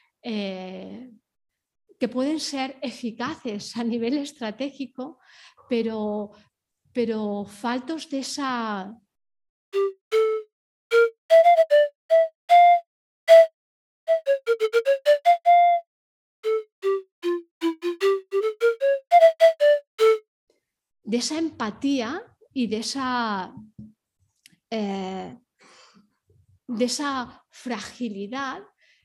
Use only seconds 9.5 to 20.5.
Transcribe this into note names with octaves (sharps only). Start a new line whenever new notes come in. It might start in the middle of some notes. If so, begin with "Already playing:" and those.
G4
A4
A#4
E5
F5
E5
D5
E5
F5
E5
E5
C#5
A#4
A4
A#4
C#5
D5
F5
F5
A4
G4
F4
E4
F4
G4
G4
A4
A#4
C#5
F5
E5
E5
D5
A4